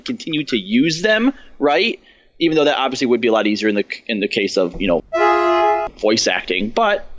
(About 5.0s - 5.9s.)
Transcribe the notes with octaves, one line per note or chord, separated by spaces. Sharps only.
F4 G#4 E5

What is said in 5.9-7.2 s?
voice acting, but